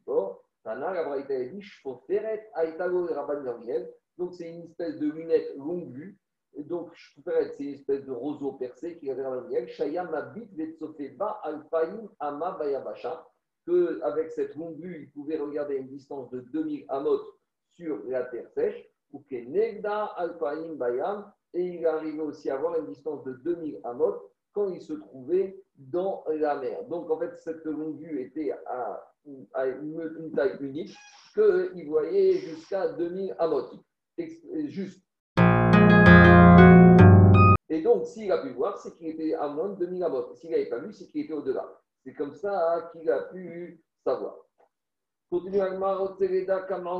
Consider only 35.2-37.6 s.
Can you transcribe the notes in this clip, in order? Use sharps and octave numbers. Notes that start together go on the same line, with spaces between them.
A#1
G#3
G#4
F2
F4
F#4
G2
D#6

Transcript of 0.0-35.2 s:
port? Et Rabban Gamliel. Donc c'est une espèce de lunette longue vue. Donc, c'est une espèce de roseau percé qui avait dans le Shayam Abit Vetsofeba Alpaim Ama Bayabasha, qu'avec cette longue vue, il pouvait regarder une distance de 2000 amot sur la terre sèche, ou que Negda Bayam, et il arrivait aussi à avoir une distance de 2000 amot quand il se trouvait dans la mer. Donc, en fait, cette longue vue était à, une, taille unique, qu'il voyait jusqu'à 2000 amot. Juste